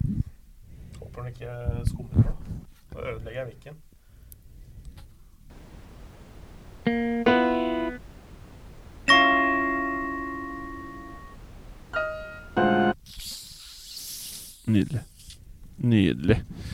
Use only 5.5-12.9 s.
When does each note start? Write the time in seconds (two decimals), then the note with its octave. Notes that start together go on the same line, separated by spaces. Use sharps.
6.87 A#3
7.26 B3 E4 F4
9.08 C#4 E4 F4 C#6 A#6 E7
11.93 D#5 F6
12.57 D#1 D2 G#3 F4 C5 F#5